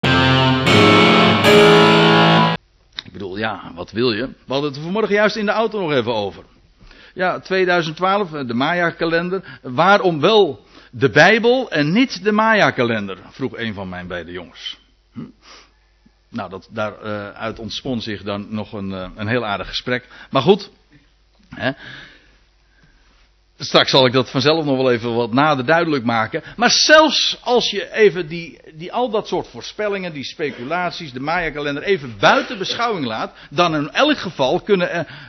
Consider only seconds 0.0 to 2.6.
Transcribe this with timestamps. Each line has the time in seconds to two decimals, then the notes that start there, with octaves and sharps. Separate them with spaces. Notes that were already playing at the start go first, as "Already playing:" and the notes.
0.05 F2 C3
0.67 G#2 F3 A3 C#4
1.44 E3 G#3 A3 D4 G#4